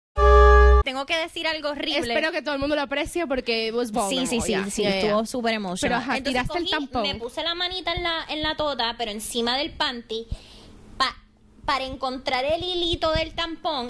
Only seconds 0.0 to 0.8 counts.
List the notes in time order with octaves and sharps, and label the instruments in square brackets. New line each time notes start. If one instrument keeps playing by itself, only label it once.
[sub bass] B1 [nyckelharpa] G#4 [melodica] D5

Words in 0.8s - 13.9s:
Tengo que decir algo horrible. Espero que todo el mundo lo aprecie porque was Sí, vulnerable. sí, sí, Yeah, sí, yeah, yeah. estuvo súper emocional. Pero, ajá, Entonces tiraste el cogí, tampón. Me puse la manita en la, en la tota, pero encima del panty, pa- para encontrar el hilito del tampón.